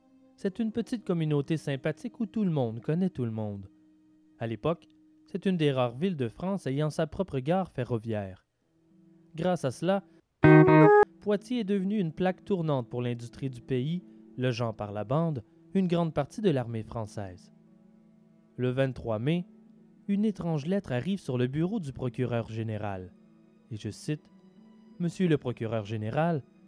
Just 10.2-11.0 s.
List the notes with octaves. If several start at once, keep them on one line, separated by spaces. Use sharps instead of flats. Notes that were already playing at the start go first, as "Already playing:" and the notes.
D#3 D#4 F#4
D#3 D#4
A#4
G#4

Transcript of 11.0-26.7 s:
Poitiers est devenu une plaque tournante pour l'industrie du pays, logeant par la bande une grande partie de l'armée française. Le 23 mai, une étrange lettre arrive sur le bureau du procureur général, et je cite Monsieur le procureur général,